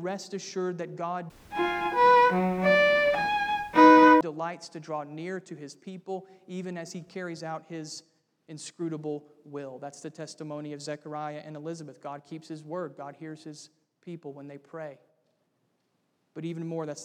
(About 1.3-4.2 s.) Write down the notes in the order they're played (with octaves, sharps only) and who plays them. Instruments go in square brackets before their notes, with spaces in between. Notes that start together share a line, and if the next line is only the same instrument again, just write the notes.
[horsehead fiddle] F4 G#5
B4
F#3
D5
G#5
D#4 B4